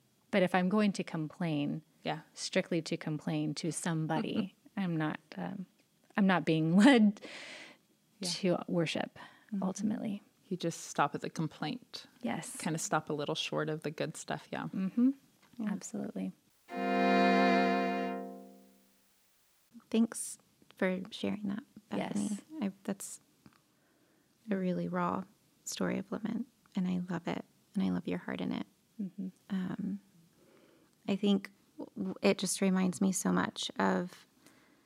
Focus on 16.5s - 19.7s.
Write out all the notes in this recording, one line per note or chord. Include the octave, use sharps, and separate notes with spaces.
G3 C4 F4 A#4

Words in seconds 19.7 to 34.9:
thanks for sharing that Bethany. yes I, that's a really raw story of lament and i love it and i love your heart in it mm-hmm. um, i think it just reminds me so much of